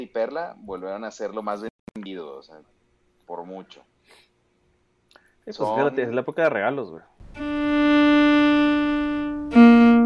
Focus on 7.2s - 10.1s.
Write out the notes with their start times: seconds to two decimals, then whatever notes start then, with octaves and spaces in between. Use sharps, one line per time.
7.40 D4
9.53 A#3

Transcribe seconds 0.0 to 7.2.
y Perla volvieron a ser lo más vendido, o sea, por mucho. pues fíjate, es la época de regalos, güey.